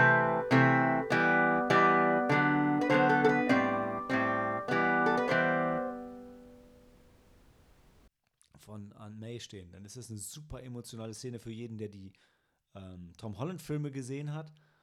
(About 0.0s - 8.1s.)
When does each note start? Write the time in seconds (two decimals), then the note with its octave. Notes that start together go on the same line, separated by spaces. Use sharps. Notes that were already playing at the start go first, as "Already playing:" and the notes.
Already playing: C3 E3 A3 C4 B4
0.51 C3 E3 A3 C4
1.10 E3 G3 B3
1.70 E3 G3 B3 D5
2.29 D3 F#3 B3
2.81 B4
2.90 D3 F#3 B3 C5
3.09 A4
3.24 A4
3.29 B4
3.49 A2 G3 C4 D5
4.09 A2 G3 C4
4.68 E3 G3 B3
5.06 A4
5.17 B4
5.28 E3 G3 B3 C5